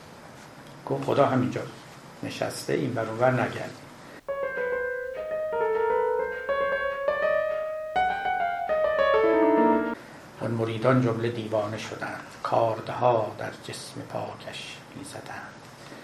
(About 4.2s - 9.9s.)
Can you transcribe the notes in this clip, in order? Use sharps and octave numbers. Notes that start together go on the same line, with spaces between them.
C#5
C5
B4
C5
D#5
D#5
A#4
A4
A#4
B4
C5
C#5
C5
C#5
D5
D#5
F#5
G5
F#5
F5
D#5
D5
C#5
A4
E4
D#4
D4
A#3
A#3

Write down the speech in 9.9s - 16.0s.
اون مریدان جمله دیوانه شدند کاردها در جسم پاکش می زدند